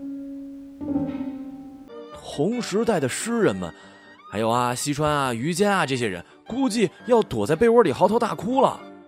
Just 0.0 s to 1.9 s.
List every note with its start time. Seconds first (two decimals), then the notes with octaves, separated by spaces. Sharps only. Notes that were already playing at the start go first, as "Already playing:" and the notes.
Already playing: C#4
0.81 D4
0.88 C#4
0.95 C4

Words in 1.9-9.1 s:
同时代的诗人们，还有啊，西川啊、于坚啊这些人，估计要躲在被窝里嚎啕大哭了。